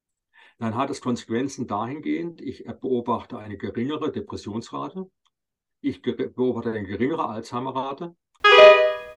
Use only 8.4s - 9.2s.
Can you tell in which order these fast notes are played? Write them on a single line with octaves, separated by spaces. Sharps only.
G#4 G4 B4 D#5